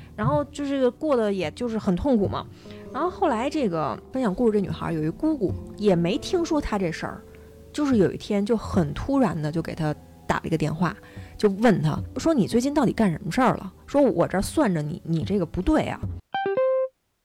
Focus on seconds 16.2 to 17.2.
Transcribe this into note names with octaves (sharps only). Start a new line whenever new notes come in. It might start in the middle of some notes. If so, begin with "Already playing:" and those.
G5
G4
C5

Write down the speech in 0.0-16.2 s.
然后就这个过得也就是很痛苦嘛。然后后来这个分享故事这女孩有一姑姑，也没听说她这事儿，就是有一天就很突然的就给她打了一个电话，就问她说：“你最近到底干什么事儿了？”说：“我这儿算着你，你这个不对啊。”